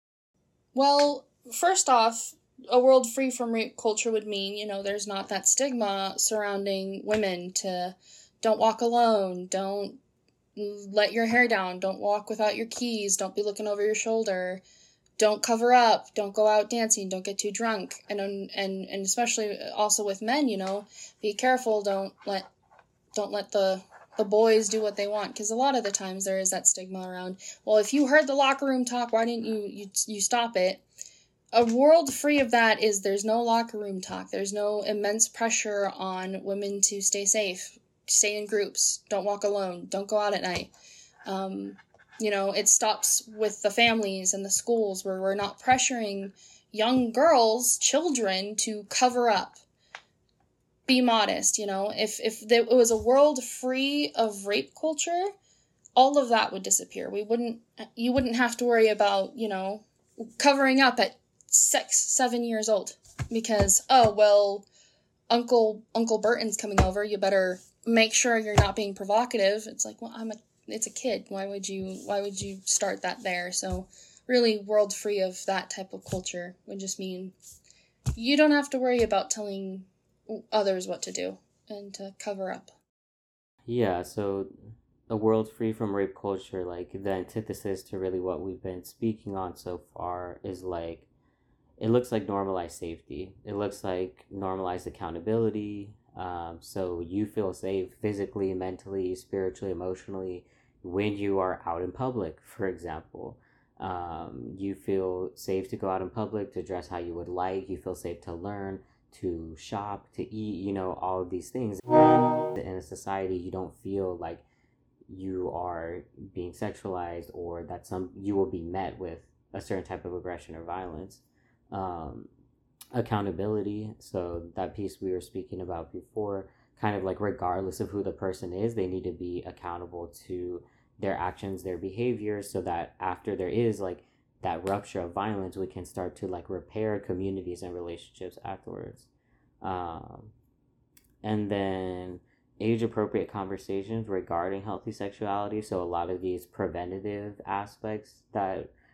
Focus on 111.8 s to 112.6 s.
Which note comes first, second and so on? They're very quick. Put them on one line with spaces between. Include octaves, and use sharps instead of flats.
B2 D#4 D#3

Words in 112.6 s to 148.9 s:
In a society, you don't feel like you are being sexualized or that some you will be met with a certain type of aggression or violence. Um, accountability. So that piece we were speaking about before, kind of like regardless of who the person is, they need to be accountable to their actions, their behaviors, so that after there is like that rupture of violence, we can start to like repair communities and relationships afterwards. Um, and then age appropriate conversations regarding healthy sexuality. So, a lot of these preventative aspects that